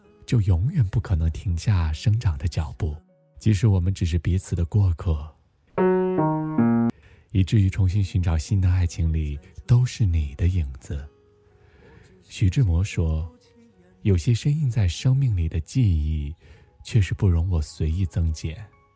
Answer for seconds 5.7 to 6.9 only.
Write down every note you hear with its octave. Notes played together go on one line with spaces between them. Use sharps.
F#3
D#3
A#2